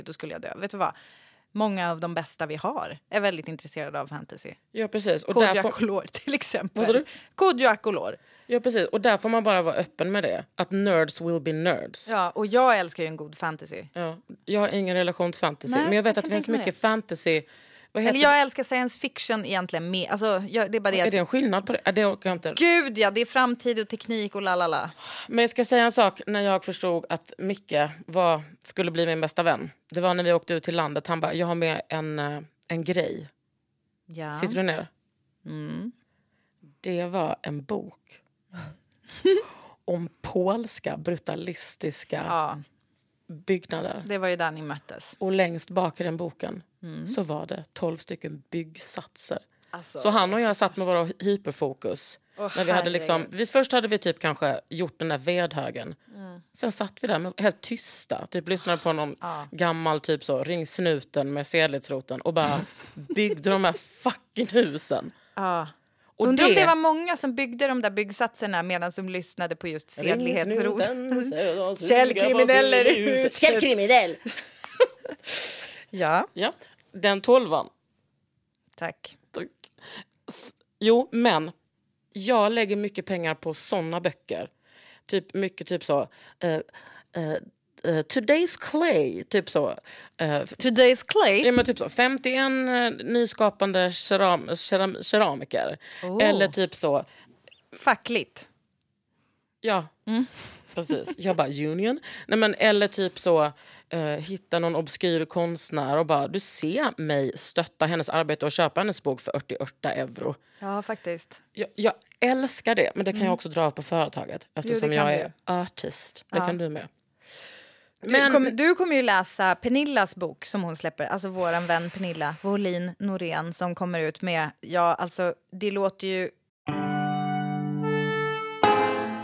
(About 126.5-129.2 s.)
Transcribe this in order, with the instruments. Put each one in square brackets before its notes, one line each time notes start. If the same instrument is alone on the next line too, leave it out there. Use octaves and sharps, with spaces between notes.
[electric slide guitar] D3 G3 [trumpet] F#5
[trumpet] A4
[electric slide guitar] A2 A3 A5 [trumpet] C4 [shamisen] G#4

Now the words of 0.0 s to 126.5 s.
då skulle jag dö. Vet du vad? Många av de bästa vi har är väldigt intresserade av fantasy. ja precis. Och Kodjo Akolor till exempel. Kodjo Akolor. Ja, precis. Och där får man bara vara öppen med det. Att nerds will be nerds. Ja, och jag älskar ju en god fantasy. Ja, jag har ingen relation till fantasy, Nej, men jag vet jag att det finns mycket fantasy. Eller jag älskar science fiction egentligen mer. Alltså, jag, det är bara det Är att... det en skillnad på det? Det orkar jag inte. Gud ja, det är framtid och teknik och lalala. Men jag ska säga en sak när jag förstod att Micke var, skulle bli min bästa vän. Det var när vi åkte ut till landet. Han bara, jag har med en, eh, en grej. Ja. Sitter du ner? Mm. Det var en bok. om polska brutalistiska Ja, byggnader. det var ju där ni möttes. Och längst bak i den boken Mm. så var det 12 stycken byggsatser. Alltså, så han och jag satt med våra hyperfokus. Åh, när vi hade liksom, vi, först hade vi typ kanske gjort den där vedhögen. Mm. Sen satt vi där med, helt tysta, typ lyssnade på någon Ja. gammal typ så, ring snuten med sedlighetsroten och bara byggde de här fucking husen. Ja. Och Undrar om det- det var många som byggde de där byggsatserna medan de lyssnade på just sedlighetsroten. Källkriminell i huset. Källkriminell! Ja, Ja, den tolvan. tack. Tack. Jo, men jag lägger mycket pengar på såna böcker. Typ mycket typ så. eh, eh, eh, today's Clay, typ så. Uh, Today's Clay? Ja, men typ så. 51 uh, nyskapande keram, keram, keramiker. Oh. Eller typ så. Fackligt. Ja, precis. Jag bara union. Nej, men, eller typ så, eh, hitta någon obskyr konstnär och bara, du ser mig stötta hennes arbete och köpa hennes bok för 88 euro. Ja, faktiskt. Jag, jag älskar det, men det kan Mm. jag också dra på företaget. Eftersom kan jag du. är artist. Det Ja. kan du med. Du, kommer, du kommer ju läsa Pernillas bok som hon släpper, alltså våran vän Pernilla Wåhlin Norén som kommer ut med, ja alltså det låter ju